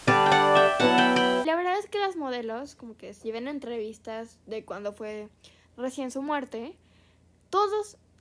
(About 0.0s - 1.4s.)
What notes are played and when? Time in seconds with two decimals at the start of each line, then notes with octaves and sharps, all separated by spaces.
0.07 D3 G3 D4 B4 D5
0.26 G5
0.32 D5 F#5
0.55 E5 G5
0.80 F#3 B3 E4 F#5 A5
0.98 G5 B5
1.16 G5 B5